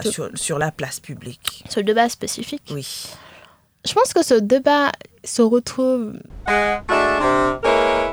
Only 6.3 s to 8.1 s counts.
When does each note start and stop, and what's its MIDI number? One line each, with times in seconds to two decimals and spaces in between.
6.46 6.72 56
6.46 6.72 78
6.89 7.18 56
6.89 7.18 57
6.89 7.18 62
6.89 7.18 66
6.89 7.18 74
6.89 7.18 76
7.19 7.49 48
7.19 7.49 62
7.63 8.06 56
7.63 8.06 58
7.63 8.06 64
7.63 8.06 70
7.63 8.06 71
7.63 8.06 73